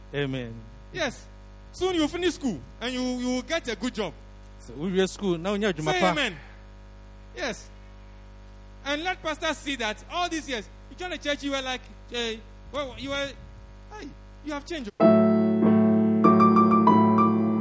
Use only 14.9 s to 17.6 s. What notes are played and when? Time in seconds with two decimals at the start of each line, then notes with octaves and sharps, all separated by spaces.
15.00 A2 F#3 A3 E5
15.62 A2 F#3 A3
16.24 A2 F#3 A3 D6
16.40 D6
16.56 D6
16.71 D6
16.87 A2 F#3 A3 B5
17.18 D6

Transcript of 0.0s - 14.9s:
amen Yes. Soon you finish school and you, you will get a good job. wowie sukuu na wonya adwuma Say amen. Yes. And let pastors see that all these years, you joined the church, you were like, eh, well, you were, hey, you have changed.